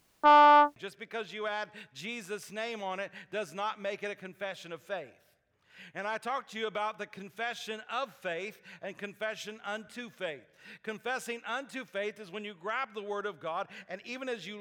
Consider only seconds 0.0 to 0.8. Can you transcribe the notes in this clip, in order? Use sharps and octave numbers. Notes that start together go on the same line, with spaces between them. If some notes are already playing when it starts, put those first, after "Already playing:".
D4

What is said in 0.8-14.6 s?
Just because you add Jesus' name on it does not make it a confession of faith. And I talked to you about the confession of faith and confession unto faith. Confessing unto faith is when you grab the Word of God, and even as you